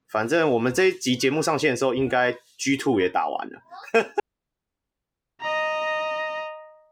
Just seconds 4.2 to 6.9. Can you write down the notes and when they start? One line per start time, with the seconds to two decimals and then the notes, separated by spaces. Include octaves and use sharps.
5.41 D#5 A#5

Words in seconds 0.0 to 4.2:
反正我们这一集节目上线的时候，应该 G Two 也打完了，